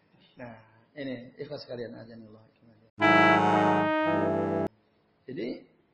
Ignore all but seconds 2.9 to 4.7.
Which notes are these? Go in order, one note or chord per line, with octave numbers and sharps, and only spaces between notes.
G#2 D#3 F#3 A3 E4
D#4
G2 E3 A3